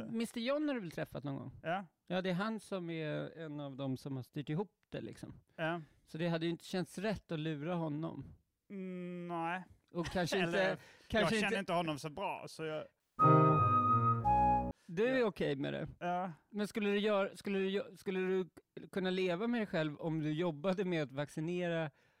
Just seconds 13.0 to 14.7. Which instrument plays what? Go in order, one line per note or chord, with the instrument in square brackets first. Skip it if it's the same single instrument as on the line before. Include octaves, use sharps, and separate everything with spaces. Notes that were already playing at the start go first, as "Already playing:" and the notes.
[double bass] C3 D#3 [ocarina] D#6
[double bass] G#2 B2
A#2
[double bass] B1 [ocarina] G#5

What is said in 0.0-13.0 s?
Mr John har du väl träffat någon gång? Ja? Ja, det är han som är en av dem som har styrt ihop det liksom. ja. Så det hade ju inte känts rätt att lura honom. Mm, nej. Och kanske Eller, inte... Kanske jag känner inte honom så bra så jag...